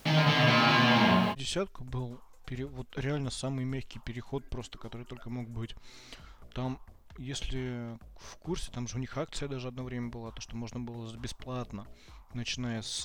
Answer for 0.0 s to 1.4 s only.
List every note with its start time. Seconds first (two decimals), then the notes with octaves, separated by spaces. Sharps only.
0.06 D#3
0.17 D3
0.27 D3
0.37 B2
0.47 A#2
0.68 B2
0.88 A#2
0.96 G#2
1.03 F#2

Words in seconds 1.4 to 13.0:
десятку был пере... вот реально самый мягкий переход просто, который только мог быть. Там, если в курсе, там же у них акция даже одно время была, то что можно было бесплатно, начиная с